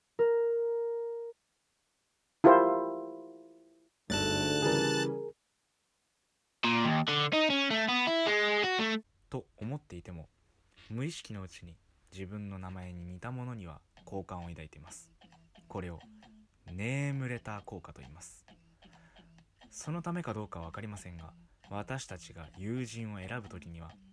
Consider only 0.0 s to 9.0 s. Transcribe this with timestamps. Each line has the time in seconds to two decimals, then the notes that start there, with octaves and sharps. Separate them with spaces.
0.19 A#4
2.44 E4 F4 G4 A#4 C5
4.10 G1 D2 G#2 D3 A5 F#6 A6
4.62 C#3 E3 G3 G#4 A#4
6.64 A#2
6.85 D#2
7.09 D3
7.33 D#4
7.50 C#4
7.70 A3
7.88 B3
8.07 E4
8.26 G#3
8.63 F#4
8.79 A3